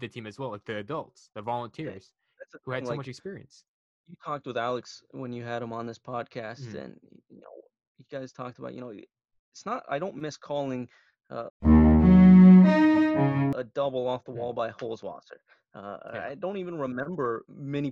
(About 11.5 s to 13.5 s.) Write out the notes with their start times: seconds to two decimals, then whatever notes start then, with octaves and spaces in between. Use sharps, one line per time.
11.64 D#2
12.02 F#3
12.69 D#4
13.15 C#3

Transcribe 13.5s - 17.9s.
a double off the wall by Holzwasser. Uh, Yeah. I don't even remember many